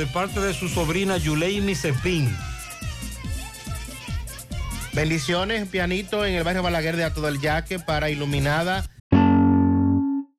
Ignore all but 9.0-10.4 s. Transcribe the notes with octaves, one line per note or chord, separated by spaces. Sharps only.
F#2 A#3 C#4 D4 A5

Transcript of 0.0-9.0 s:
parte de su sobrina Yuleimi Cepín. Bendiciones, pianito en el barrio Balaguer de Alto del Yaque para Iluminada